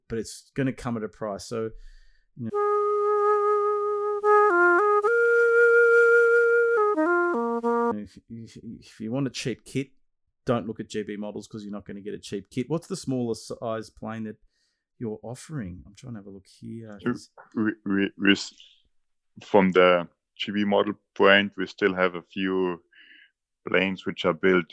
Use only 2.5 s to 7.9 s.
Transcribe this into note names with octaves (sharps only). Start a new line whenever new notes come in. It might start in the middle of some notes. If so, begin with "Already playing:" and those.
G#4
G#4
F4
G#4
G#4
A#4
G#4
D#4
F4
A#3
A#3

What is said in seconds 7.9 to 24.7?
know, if, if you want a cheap kit, don't look at GB models because you're not going to get a cheap kit. What's the smallest size plane that you're offering? I'm trying to have a look here. We, we, we from the GB model point, we still have a few planes which are built